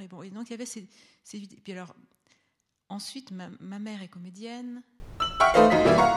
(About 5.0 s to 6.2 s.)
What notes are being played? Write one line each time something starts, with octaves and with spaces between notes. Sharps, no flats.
E6 F#7
E5 F#5 G5 C#6 F6
A3 D#4 B4 C5 D#5 F5
F#2 D#4 B6
B2 E3 G3 A#3 E4
F5 F#5 A#5 C#6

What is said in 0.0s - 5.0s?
Et bon, et donc il y avait ces, ces Puis alors, ensuite, ma, mère est comédienne,